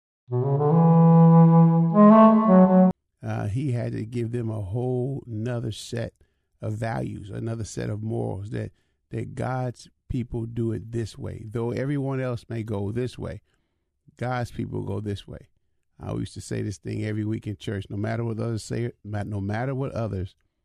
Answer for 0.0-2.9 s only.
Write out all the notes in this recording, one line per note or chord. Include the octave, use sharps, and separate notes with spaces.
B2
C#3
D3
E3
G#3
A3
F#3
F#3